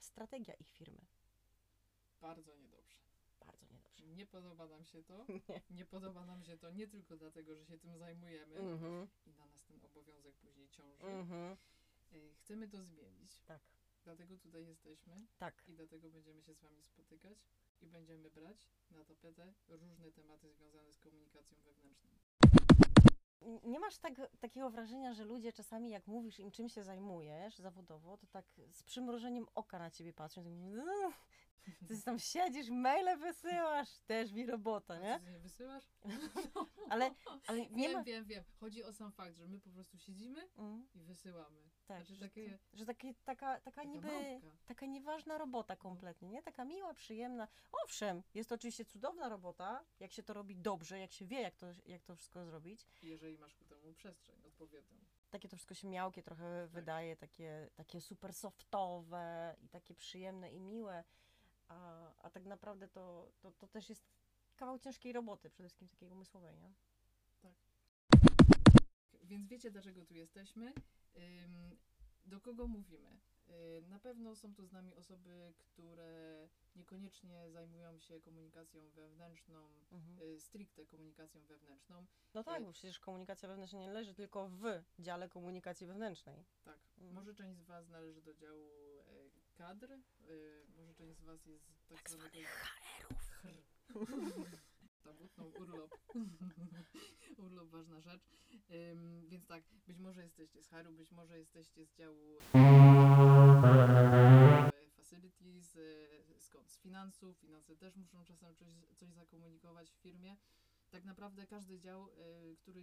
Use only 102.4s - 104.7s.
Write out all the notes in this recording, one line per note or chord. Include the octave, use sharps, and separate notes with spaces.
C3
C#3
B2
C3
B2
B2
C3
D3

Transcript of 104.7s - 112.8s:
e, facilities, e, skąd? Z finansów. Finanse też muszą czasem coś, coś zakomunikować w firmie. Tak naprawdę każdy dział, e, który